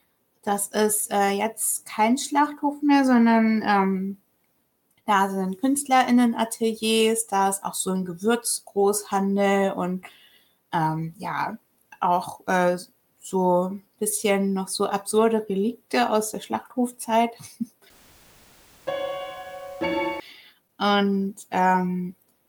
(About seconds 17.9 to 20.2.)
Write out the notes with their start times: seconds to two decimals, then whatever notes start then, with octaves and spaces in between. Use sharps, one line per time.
18.87 C5 C#5 F#5
19.81 F3 E4 C#5 A5 C#7 F7